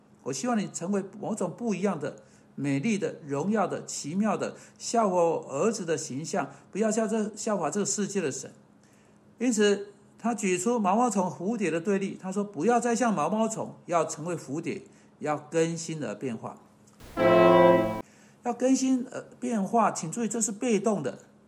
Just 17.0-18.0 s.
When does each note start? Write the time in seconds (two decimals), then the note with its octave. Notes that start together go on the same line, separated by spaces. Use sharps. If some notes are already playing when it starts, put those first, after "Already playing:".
17.17 A2 F3 C4 E4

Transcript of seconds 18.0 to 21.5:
要更新而变化。请注意，这是被动的，